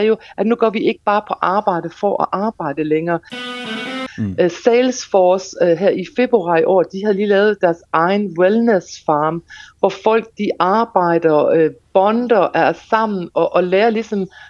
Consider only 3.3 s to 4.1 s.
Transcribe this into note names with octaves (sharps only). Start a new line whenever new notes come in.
B3
A3
B3
C4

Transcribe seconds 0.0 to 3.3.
jo, at nu går vi ikke bare på arbejde for at arbejde længere.